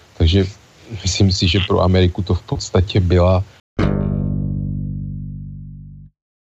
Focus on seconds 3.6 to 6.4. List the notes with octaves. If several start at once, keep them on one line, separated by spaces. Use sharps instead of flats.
G1 E2 G2